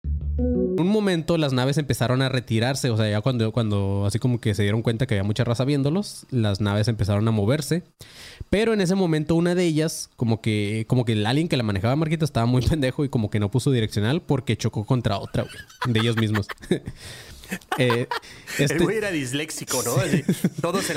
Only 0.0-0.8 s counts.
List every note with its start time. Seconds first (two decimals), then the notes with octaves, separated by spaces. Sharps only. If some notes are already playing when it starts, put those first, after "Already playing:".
0.04 D2
0.21 D2
0.39 B3
0.55 F#3